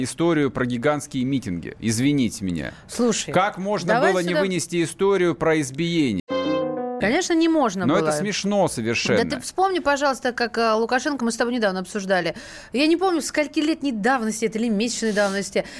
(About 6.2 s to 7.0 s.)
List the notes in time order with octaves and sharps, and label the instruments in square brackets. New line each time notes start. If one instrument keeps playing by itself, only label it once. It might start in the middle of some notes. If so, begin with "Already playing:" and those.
[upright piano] F#2 [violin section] C5
[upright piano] D#3
B3
B3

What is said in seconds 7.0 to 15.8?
Конечно, не можно Но было. это смешно совершенно. Да ты вспомни, пожалуйста, как Лукашенко, мы с тобой недавно обсуждали. Я не помню, скольки летней давности это или месячной давности,